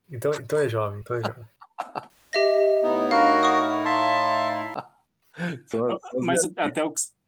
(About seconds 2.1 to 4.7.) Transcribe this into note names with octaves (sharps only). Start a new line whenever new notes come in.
G4 D#5 E5 A#6
A2 B3 D#4 E4
D4 F#4 A#4 F5
F#5 C#6 D#6
E5 F5 A5 C6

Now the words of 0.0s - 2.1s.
Então, então é jovem, então é jovem.